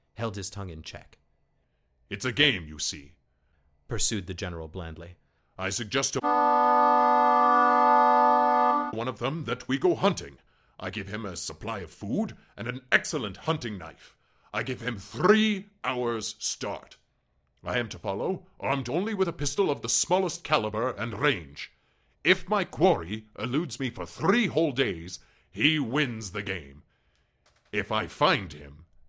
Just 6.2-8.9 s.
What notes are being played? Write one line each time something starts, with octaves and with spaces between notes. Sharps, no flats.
B3 D4